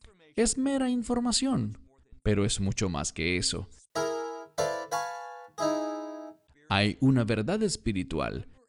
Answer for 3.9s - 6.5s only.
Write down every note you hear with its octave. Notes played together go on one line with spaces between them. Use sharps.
E4 G#4 A#4
E4 A4 B4 C5 D5 F5
B4 F5 G#5 A5 C#6
D#4 E4 G#4